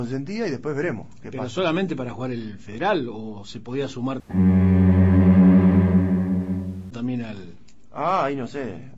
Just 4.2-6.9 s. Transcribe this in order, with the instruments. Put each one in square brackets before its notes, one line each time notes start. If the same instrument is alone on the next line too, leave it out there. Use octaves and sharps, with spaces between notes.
[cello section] F#2 G3